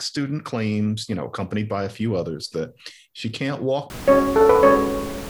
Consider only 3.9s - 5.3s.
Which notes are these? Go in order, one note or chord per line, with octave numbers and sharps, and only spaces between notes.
G#3 C#4 F#4 C#5
A4
B4
G#3 C#4 F#4 C#5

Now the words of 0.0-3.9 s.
student claims, you know, accompanied by a few others, that she can't walk